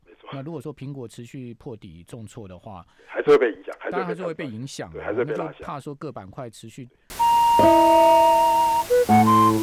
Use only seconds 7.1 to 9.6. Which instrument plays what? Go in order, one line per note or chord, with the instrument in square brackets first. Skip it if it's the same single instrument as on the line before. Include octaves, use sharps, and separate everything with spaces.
[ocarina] A#5
[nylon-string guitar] E4 D#5
[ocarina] B4
[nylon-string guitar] A2 [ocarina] F#5
[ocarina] C6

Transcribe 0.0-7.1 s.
没错。那如果说苹果持续破底重挫的话，还是会被影响。当然还是会被影响。还是怕说各板块持续